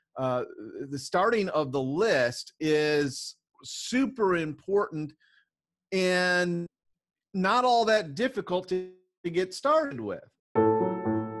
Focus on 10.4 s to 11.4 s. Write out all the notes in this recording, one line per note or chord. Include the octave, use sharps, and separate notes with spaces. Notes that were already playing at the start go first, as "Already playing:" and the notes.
A2 A4
F#3
A2